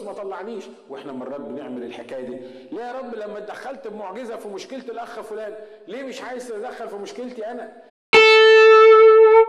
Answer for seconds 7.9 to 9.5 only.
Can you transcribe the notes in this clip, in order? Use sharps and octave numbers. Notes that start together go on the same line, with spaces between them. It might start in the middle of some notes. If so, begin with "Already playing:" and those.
A4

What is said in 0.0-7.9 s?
ما طلعنيش؟ وإحنا مرات بنعمل الحكاية دي. ليه يا رب لما اتدخلت بمعجزة في مشكلة الأخ فلان ليه مش عايز تتدخل في مشكلتي أنا؟